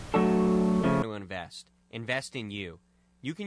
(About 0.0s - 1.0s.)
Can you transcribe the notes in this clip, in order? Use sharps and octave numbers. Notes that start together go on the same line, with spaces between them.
F#3 A3 D4 F#4 A4
C#3 F3 A3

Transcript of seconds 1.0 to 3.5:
to invest. Invest in you. You can